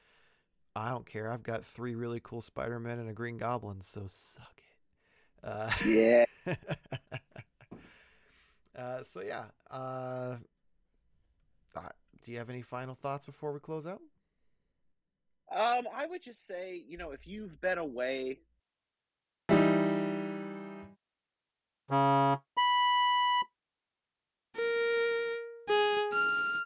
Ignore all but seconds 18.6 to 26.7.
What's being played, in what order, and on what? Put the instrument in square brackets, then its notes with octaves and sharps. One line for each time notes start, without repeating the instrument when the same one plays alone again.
[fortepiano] E3 G3 D#4
[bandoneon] C#3
B5
[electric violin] A#4
G#4
F6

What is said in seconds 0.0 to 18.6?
I don't care. I've got three really cool Spider-Men and a Green Goblin, so suck it. Uh, yeah. uh, so yeah. Uh, uh, do you have any final thoughts before we close out? Um, I would just say, you know, if you've been away